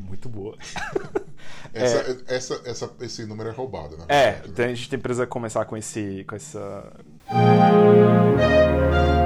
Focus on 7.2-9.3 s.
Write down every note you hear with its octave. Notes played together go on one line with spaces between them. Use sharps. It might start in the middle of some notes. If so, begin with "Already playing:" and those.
A#2 F3 G#3 G5
D#2 C#3 F3 D#5
F5